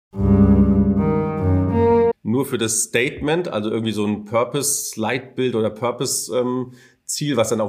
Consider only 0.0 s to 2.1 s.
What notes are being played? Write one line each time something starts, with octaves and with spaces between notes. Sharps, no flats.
C#2 G2
D#3
F#2
A#3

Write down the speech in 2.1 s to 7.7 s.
nur für das Statement, also irgendwie so ein Purpose-Leitbild oder Purpose-Ziel, ähm, was dann auf